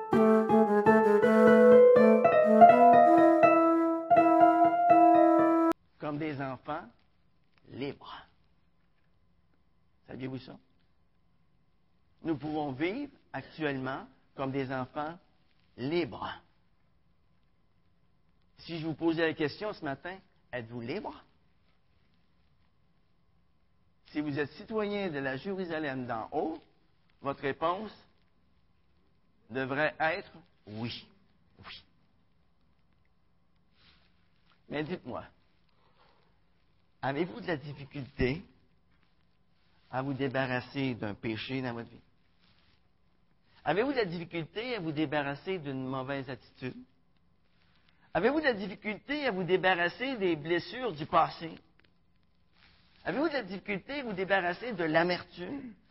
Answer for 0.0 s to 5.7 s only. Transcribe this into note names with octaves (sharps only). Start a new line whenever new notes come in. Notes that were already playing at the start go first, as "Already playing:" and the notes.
Already playing: A4
A3 A#3 G4
A3 G#4
G#3
A3 A4
G#3
A3 B4
B4
C5
A3 D5
E5
D#5
A3
F5
B3 E5
D#5
E4
D#5
E4 E5
F5
E4 E5
F5
F5
E4 E5
D#5
D5